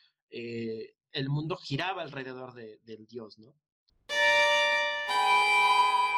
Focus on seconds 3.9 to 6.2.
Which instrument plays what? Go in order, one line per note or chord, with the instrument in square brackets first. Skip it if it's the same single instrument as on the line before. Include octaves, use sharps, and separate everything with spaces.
[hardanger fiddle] D5 A#5
[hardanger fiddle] G#4 G5 [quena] B5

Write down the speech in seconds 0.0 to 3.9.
Eh, el mundo giraba alrededor del Dios, ¿no?